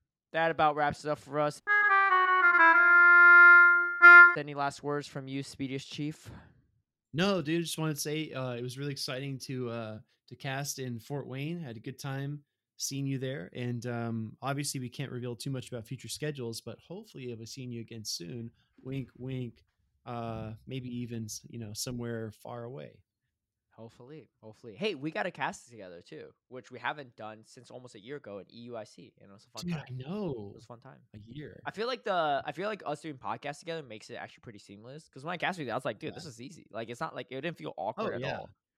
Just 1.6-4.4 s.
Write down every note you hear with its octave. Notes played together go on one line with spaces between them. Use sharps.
G#4
G#4
G4
F#4
F#4
F4
F4
E4
F4
F4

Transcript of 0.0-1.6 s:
that about wraps it up for us.